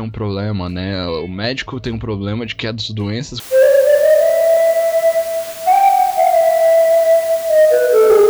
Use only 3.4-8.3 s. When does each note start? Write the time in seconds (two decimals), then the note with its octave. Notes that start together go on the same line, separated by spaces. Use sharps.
3.52 C5
3.62 D5
3.68 C#5
3.86 D5
4.02 D#5
4.18 E5
5.67 F#5
5.73 G5
5.94 F#5
6.17 E5
6.24 F5
6.33 E5
7.49 D#5
7.71 B4
7.92 A4
8.10 G4
8.14 G#4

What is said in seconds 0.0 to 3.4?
um problema, né? O médico tem um problema de que as doenças